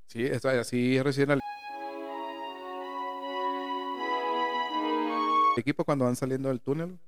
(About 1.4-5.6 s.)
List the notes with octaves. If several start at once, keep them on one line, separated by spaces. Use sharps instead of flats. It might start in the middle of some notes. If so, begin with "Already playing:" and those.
Already playing: G#5
C#4 E4 G#4
A#5
C#4 F#4
B5
C#4 F#4 B5
B5
B3 E4 G#4 B5
B5
A#3 D#4 G#4
C#6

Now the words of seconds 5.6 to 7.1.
equipo cuando van saliendo del túnel.